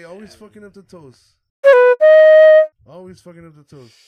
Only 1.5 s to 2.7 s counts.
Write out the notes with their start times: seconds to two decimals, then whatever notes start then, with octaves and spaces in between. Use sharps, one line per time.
1.64 C#5
1.73 B4
2.01 D#5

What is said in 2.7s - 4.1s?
Always fucking up the toast.